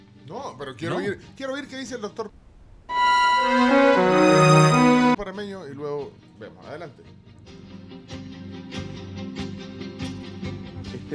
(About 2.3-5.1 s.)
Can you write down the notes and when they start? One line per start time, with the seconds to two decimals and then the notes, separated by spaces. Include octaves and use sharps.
2.93 B5 F6
3.35 B3 C5
3.69 C#4 B4
3.99 D#3 F#3 D#6
4.75 B3 B4